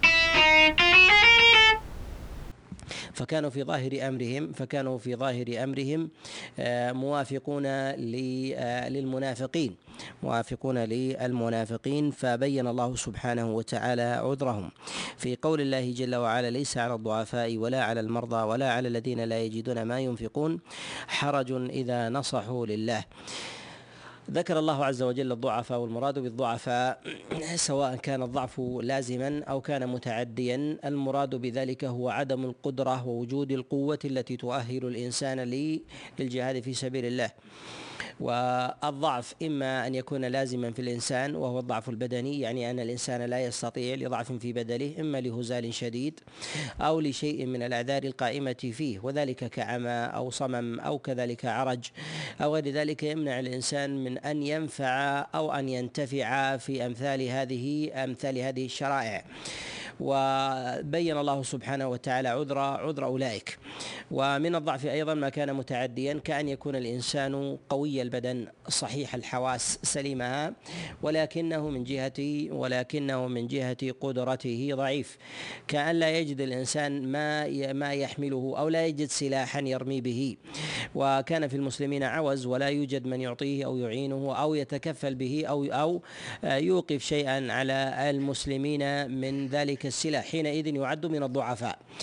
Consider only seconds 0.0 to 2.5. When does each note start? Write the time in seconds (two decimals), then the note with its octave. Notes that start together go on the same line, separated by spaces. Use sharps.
0.04 E4
0.34 D#4
0.80 F4
0.94 F#4
1.10 G#4
1.24 A#4
1.39 A#4
1.54 A4